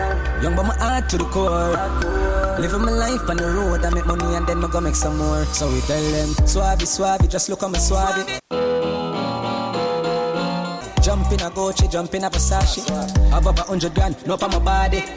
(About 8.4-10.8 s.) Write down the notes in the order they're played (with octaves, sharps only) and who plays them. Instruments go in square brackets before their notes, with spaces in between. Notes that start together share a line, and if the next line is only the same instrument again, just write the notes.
[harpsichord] E2 E3 G#3
E2 E3 G#3
A#2 G3 C#4
A#2 G3 C#4
E3 A#3 F4 G#4
E3 A#3 F4 G#4
F3 A#3 C#4 F4
F4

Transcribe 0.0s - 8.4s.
Young but my heart to the core. Living my life on the road, I make money and then I go make some more. So we tell them, Suave, suave, just look at me suave.